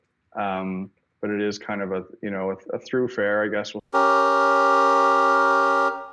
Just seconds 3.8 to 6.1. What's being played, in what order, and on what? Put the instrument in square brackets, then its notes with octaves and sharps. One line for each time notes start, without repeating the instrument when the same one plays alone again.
[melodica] C#4 G4 A#4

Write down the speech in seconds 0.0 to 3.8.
Um, but it is kind of a you know a, a throughfare, I guess we'll